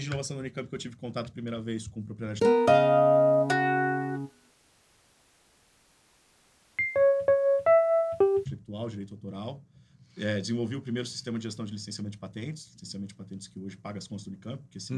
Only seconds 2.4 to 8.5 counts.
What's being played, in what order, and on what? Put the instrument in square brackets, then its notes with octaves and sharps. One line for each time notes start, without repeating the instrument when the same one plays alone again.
[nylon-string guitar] B3 A#4
[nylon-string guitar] C#3 [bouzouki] D#5 F5
[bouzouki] F#4
[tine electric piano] C7
C#5
C#5
E5
G4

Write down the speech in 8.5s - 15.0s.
intelectual, direito autoral. É, desenvolvi o primeiro sistema de gestão de licenciamento de patentes, licenciamento de patentes que hoje paga as contas do Unicamp, porque sem